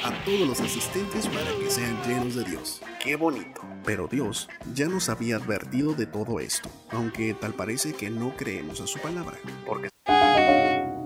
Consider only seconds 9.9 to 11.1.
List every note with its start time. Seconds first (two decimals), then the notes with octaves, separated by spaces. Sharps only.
10.08 G#4 F#5
10.21 F5
10.35 F#4 D#5
10.47 C#5 F5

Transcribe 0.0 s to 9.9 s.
a todos los asistentes para que sean llenos de Dios. ¡Qué bonito! Pero Dios ya nos había advertido de todo esto, aunque tal parece que no creemos a su palabra. Porque